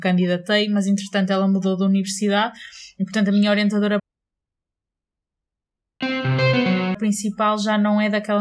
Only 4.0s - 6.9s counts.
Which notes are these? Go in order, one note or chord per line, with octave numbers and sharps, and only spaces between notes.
C4
C3
C5
B3
F#3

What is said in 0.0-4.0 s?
candidatei, mas entretanto ela mudou de universidade e, portanto, a minha orientadora